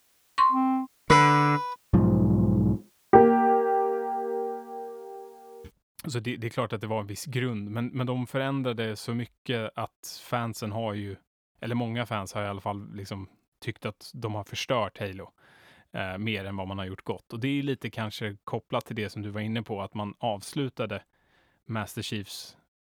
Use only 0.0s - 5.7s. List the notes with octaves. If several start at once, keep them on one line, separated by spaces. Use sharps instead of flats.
C6 C#6
C4
D3 B4
B1 G#2 F3
A#3 G4